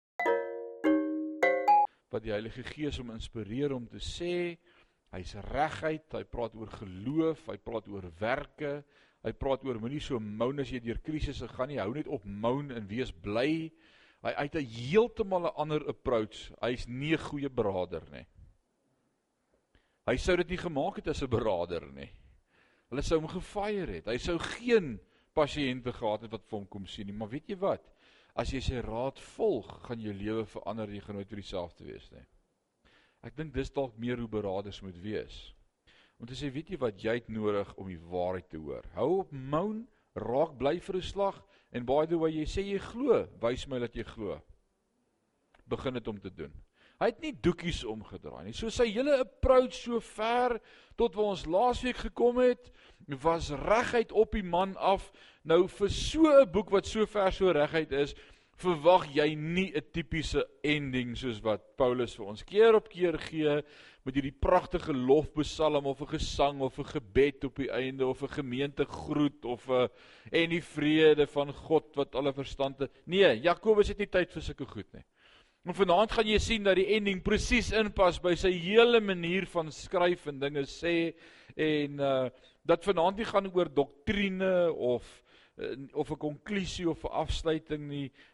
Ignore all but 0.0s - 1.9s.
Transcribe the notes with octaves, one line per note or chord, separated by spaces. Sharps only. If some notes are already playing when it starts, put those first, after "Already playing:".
F5
F4 A#4 C#5 D#5
D#4 G4 C#5
G4 C5 C#5 F5
G#5